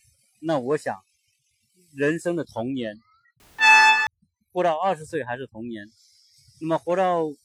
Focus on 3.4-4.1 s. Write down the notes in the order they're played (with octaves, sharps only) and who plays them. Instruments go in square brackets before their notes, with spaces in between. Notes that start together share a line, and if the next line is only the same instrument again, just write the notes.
[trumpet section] B3 E4 G4 A5